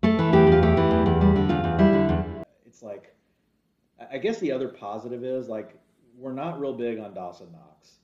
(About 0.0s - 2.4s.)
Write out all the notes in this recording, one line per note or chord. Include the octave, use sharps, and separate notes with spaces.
A3 A4
E3
E2 G4
E2
F4
A3 G4
E3
E2
E2
G3
D3
E2 F4
E2
G3 E4
D3
E2